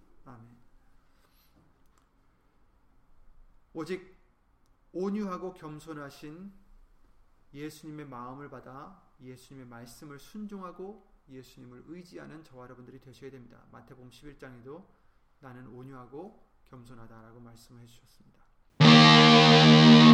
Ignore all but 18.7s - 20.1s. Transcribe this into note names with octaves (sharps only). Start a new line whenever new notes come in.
D#2 A#3